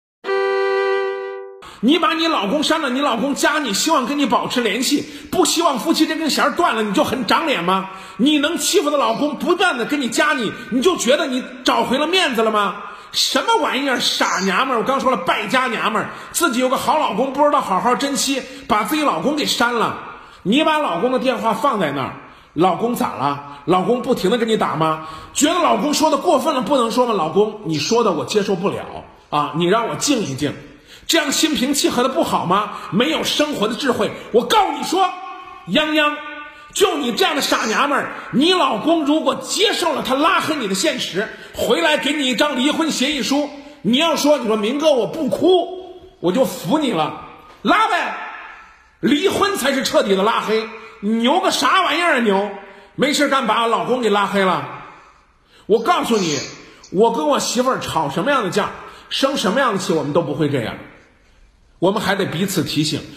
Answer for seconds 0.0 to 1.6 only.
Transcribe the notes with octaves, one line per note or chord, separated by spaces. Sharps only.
G4 B4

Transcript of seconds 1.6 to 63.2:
你把你老公删了，你老公加你，希望跟你保持联系，不希望夫妻这根弦断了，你就很长脸吗？你能欺负的老公不断的跟你加你，你就觉得你找回了面子了吗？什么玩意儿，傻娘们儿！我刚说了，败家娘们儿，自己有个好老公，不知道好好珍惜，把自己老公给删了。你把老公的电话放在那儿，老公咋了？老公不停的跟你打吗？觉得老公说的过分了，不能说吗？老公，你说的我接受不了啊，你让我静一静。这样心平气和的不好吗？没有生活的智慧。我告诉你说，泱泱，就你这样的傻娘们儿，你老公如果接受了他拉黑你的现实，回来给你一张离婚协议书，你要说你说明哥我不哭，我就服你了，拉呗，离婚才是彻底的拉黑。牛个啥玩意儿啊牛？没事干把我老公给拉黑了。我告诉你，我跟我媳妇儿吵什么样的架，生什么样的气，我们都不会这样。我们还得彼此提醒，